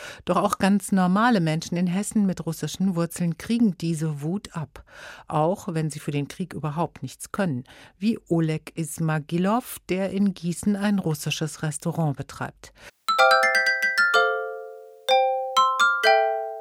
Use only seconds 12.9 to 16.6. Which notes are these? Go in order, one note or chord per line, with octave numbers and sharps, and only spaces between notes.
E6
C5 E5 G5 D6 F6
E6 G6
A6 C7
G6 B6
G6 B6
G6 B6
F6 A6
A4 C5 F5 D6 F6
C5 G5
C6 E6
D6 F6
A4 E5 G5 G6 B6